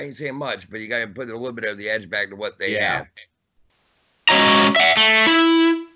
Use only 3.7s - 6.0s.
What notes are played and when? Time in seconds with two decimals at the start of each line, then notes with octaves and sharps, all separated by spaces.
4.29 G#3 C#4 F#4 C#5 D#5 A#5
4.76 E5 F#5
4.97 A3
5.27 E4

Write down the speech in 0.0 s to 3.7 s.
ain't saying much, but you gotta put a little bit of the edge back to what they Yeah. have.